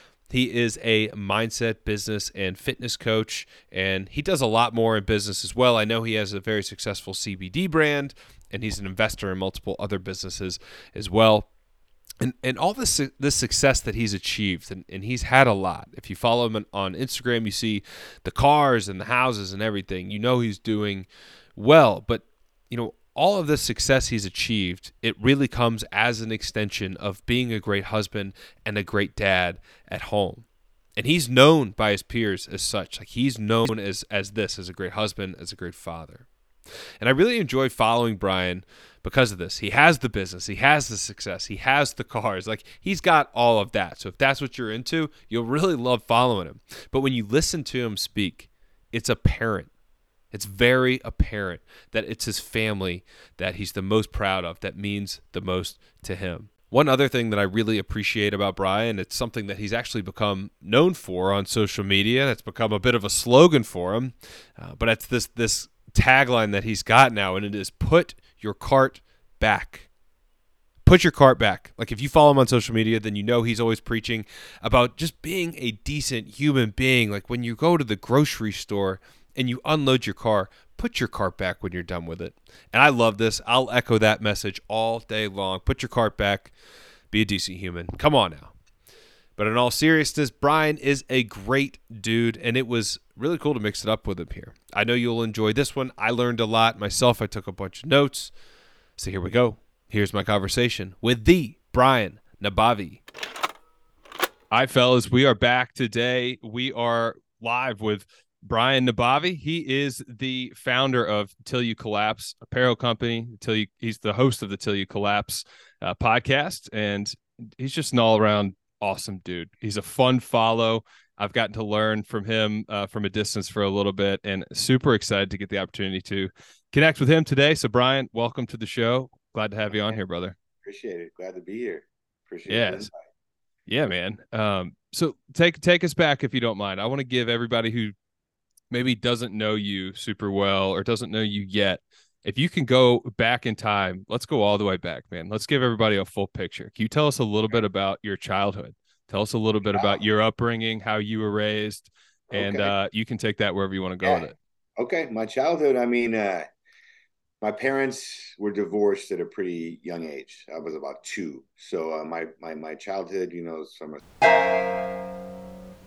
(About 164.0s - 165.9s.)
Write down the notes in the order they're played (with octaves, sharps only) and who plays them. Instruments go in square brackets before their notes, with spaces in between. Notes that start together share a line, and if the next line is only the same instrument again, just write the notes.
[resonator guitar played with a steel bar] F#2 A#4 C5 E5 F5 G#5